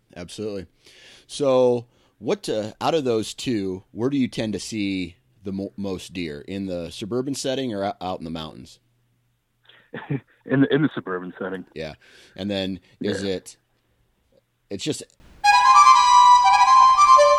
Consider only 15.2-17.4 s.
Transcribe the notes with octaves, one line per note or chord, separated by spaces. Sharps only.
G#5
B5
C6
D6
C6
B5
G5
G#5
B5
C6
D6
C6
D5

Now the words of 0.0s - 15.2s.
absolutely. So, what uh, out of those two, where do you tend to see the mo- most deer in the suburban setting or out- out in the mountains? in the in the suburban setting. Yeah, and then is Yeah. it? It's just